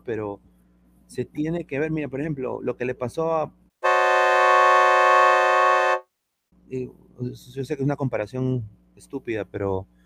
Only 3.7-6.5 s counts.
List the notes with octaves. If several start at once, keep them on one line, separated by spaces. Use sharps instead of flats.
F#4 C5 C#5 D#5 A5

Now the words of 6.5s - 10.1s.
eh, yo sé que es una comparación estúpida, pero,